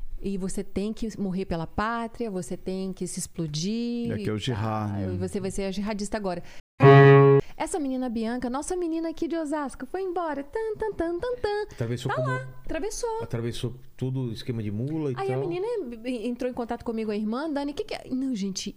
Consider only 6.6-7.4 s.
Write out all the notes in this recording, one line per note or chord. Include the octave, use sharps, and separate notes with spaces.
C#3